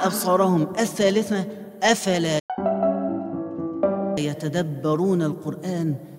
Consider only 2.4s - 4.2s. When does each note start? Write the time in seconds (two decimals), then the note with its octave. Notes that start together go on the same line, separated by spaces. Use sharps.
2.50 F#5
2.58 G3
2.66 E5
2.83 C#4 E5
3.08 A2
3.33 E3
3.58 E3
3.83 G3 D5